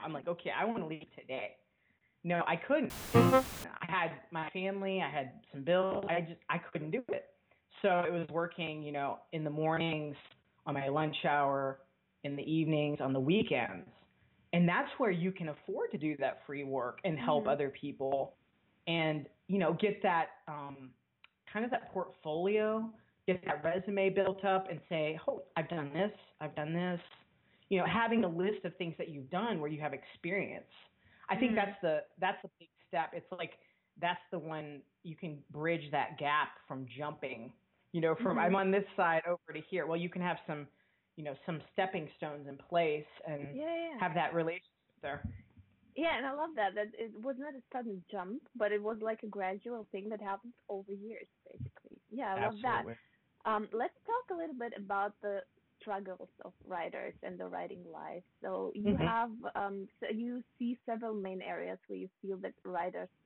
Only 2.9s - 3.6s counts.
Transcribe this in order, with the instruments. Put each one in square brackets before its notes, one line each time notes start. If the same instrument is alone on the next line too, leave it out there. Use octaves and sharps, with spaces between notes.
[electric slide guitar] A#2 F3 C4 [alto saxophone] A#3
[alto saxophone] C4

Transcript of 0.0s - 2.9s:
I'm like, okay, I want to leave today. No, I couldn't.